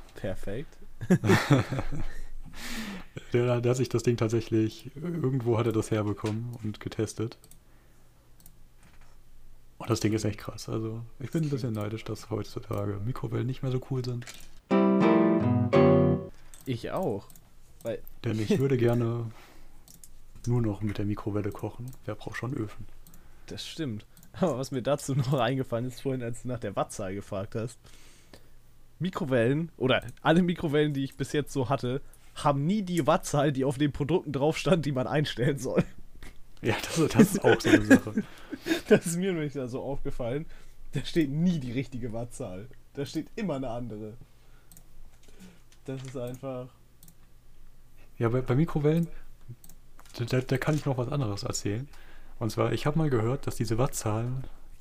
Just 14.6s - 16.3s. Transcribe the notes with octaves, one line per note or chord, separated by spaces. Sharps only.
G3 C4 E4
F3 G3 A3 E4 A4 A#4
G#2 B2
F#2 D3 B3 F4 G4 C#5